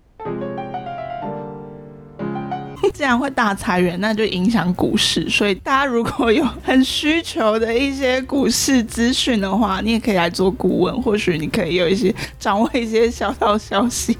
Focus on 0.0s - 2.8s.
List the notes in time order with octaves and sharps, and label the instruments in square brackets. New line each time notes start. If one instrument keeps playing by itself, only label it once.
[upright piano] A4
C3 F3 G#3 G#4
C#5
G5
F#5
F5
E5
F5
D3 G3 A#3 A5
C#3 F3 G#3
G5
F#5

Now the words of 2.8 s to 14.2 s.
既然会大裁员，那就影响股市，所以大家如果有很需求的一些股市资讯的话，你也可以来做顾问，或许你可以有。一些 掌握一些小道消息。